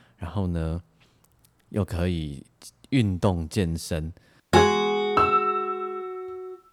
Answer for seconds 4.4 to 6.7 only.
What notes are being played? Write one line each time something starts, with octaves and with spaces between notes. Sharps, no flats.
G#3 F#4 G#4
E6